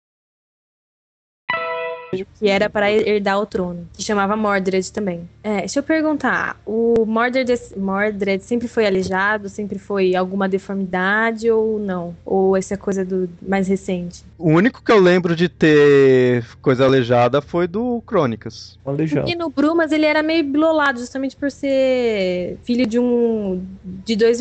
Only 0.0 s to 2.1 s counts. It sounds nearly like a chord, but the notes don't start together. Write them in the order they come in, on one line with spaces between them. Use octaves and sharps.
B5 E5 B4